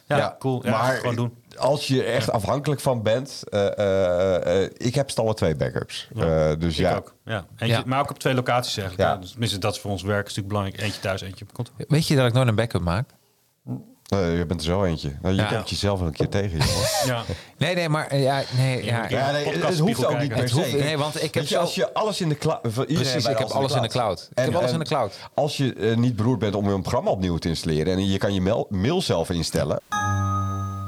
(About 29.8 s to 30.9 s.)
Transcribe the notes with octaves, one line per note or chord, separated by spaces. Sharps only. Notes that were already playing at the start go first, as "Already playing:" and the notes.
G2 G#5 D#6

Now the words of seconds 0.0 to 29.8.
Ja, Ja, cool. Ja, maar gewoon doen. als je er echt afhankelijk van bent, eh, eh, eh, ik heb alle twee backups. Eh, dus Ik ja, ook. Ja. Eentje, Ja. Maar ook op twee locaties eigenlijk. Ja. Ja. Dus tenminste, dat is voor ons werk een stuk belangrijk. Eentje thuis, eentje op kantoor. Weet je dat ik nooit een backup maak? Eh, je bent er zo eentje. Nou, je Ja. komt jezelf een keer tegen. Ja. Nee, nee, maar eh, ja, nee, ja, ja. Nee, het hoeft ook niet per Het se. hoeft- nee, want ik heb je, als je alles in de cloud... Precies, ik heb alles in de cloud. Ik heb alles in de cloud. Als je eh, niet beroerd bent om een programma opnieuw te installeren... en je kan je mail, mail zelf instellen...